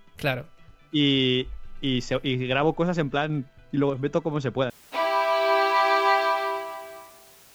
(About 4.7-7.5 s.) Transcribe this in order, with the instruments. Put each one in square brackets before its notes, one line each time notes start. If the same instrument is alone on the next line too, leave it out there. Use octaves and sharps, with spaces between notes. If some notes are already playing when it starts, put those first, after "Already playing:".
[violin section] E4 G4